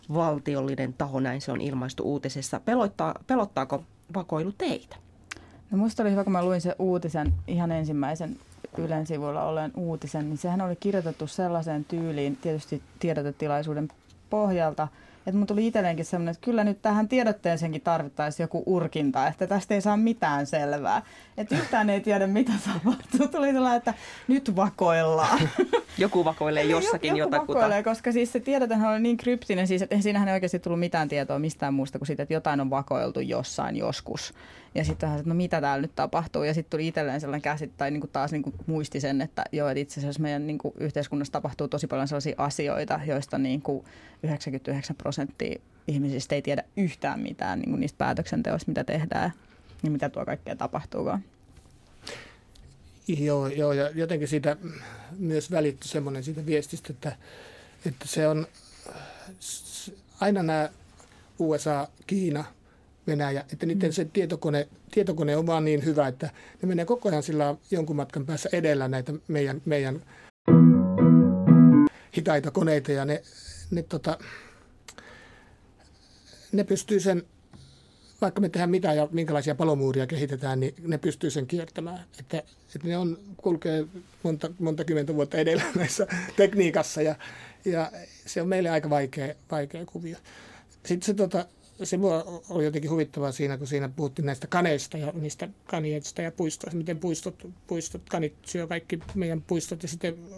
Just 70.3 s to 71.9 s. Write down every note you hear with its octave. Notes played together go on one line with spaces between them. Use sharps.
E3 B3 E4 B4
F#2
E3 B3 E4 B4
F#2
E3 B3 E4 B4
D3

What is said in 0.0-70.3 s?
valtiollinen taho, näin se on ilmaistu uutisessa. Pelottaa, pelottaako vakoilu teitä? No musta oli hyvä, kun mä luin sen uutisen, ihan ensimmäisen Ylen sivuilla olleen uutisen, niin sehän oli kirjoitettu sellaiseen tyyliin, tietysti tiedotetilaisuuden pohjalta, että mun tuli itselleenkin sellainen, että kyllä nyt tähän tiedotteeseenkin tarvittaisiin joku urkinta, että tästä ei saa mitään selvää. Että yhtään ei tiedä, mitä tapahtuu. Tuli sellainen, että nyt vakoillaan. Joku vakoilee jossakin joku jotakuta. vakoilee, koska siis se tiedotehan oli niin kryptinen, siis, että siinähän ei oikeasti tullut mitään tietoa mistään muusta kuin siitä, että jotain on vakoiltu jossain joskus. Ja sitten että no mitä täällä nyt tapahtuu. Ja sitten tuli itselleen sellainen käsit, tai niin kuin taas niin kuin muisti sen, että joo, että itse asiassa meidän niin kuin yhteiskunnassa tapahtuu tosi paljon sellaisia asioita, joista niin kuin 99 prosenttia ihmisistä ei tiedä yhtään mitään niin kuin niistä päätöksenteoista, mitä tehdään ja mitä tuo kaikkea tapahtuukaan. Joo, joo, ja jotenkin siitä myös välittyi semmoinen siitä viestistä, että, että se on aina nämä USA, Kiina, Venäjä, että niiden mm. se tietokone, tietokone on vaan niin hyvä, että ne menee koko ajan sillä jonkun matkan päässä edellä näitä meidän, meidän